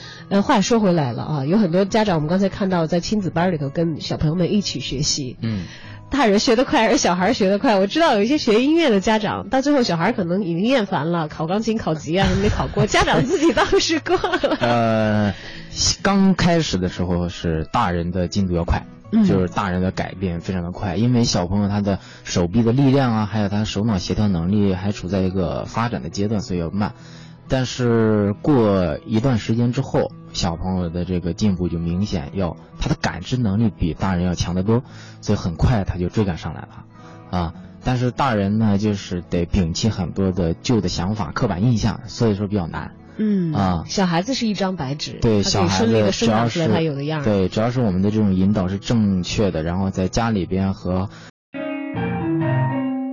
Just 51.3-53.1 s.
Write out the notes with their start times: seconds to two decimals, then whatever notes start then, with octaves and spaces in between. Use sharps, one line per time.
51.54 C#4 D#4
51.94 F2 A#2 A#4 G5
52.20 D#3 E4
52.40 A2 C3 D#5 E5 A#5
52.70 C4 C#5